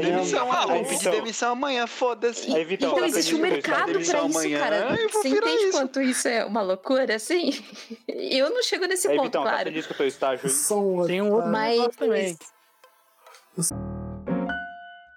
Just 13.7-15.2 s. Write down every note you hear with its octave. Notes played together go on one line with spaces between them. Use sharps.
D#1
F#3 A#3 C4 C#4
F5 F#6